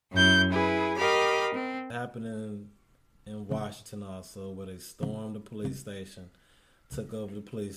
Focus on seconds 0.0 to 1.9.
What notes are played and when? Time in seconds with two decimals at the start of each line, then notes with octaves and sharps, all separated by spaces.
0.13 F#2 E4 G6
0.50 E4 G#4 B4
0.97 G4 A#4 D#5 F5 B5
1.54 C4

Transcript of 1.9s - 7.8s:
happened in in Washington also, where they stormed the police station, took over the police